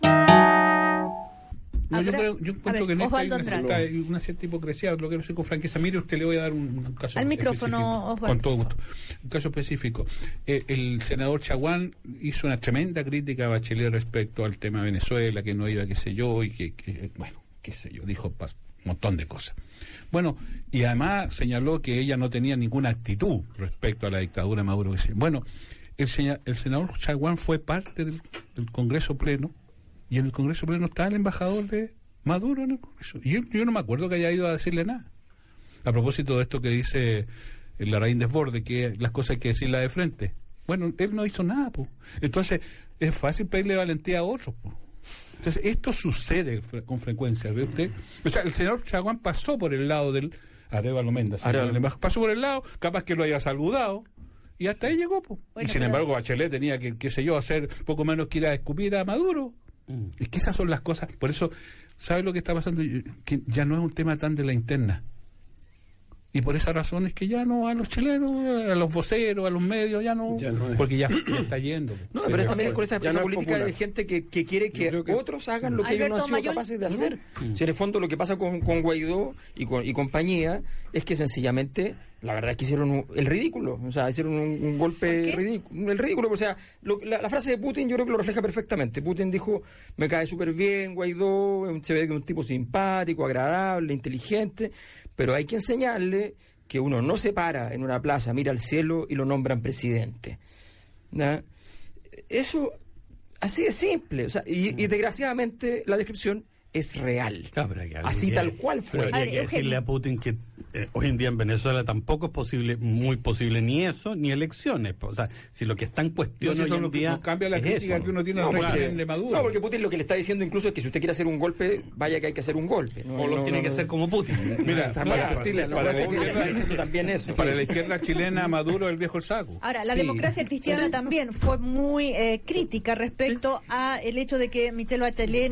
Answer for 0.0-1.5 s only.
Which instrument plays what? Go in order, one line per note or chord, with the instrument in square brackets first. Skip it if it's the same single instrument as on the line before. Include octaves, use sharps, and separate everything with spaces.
[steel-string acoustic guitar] D#3 E5 [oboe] D#4
[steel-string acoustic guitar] F#3 [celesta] E5 G#5 A5